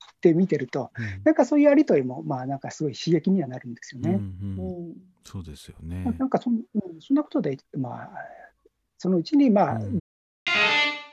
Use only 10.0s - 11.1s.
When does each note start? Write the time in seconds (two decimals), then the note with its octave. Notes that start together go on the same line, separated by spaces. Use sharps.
10.48 F4
10.55 G#3
10.62 A4
10.69 D4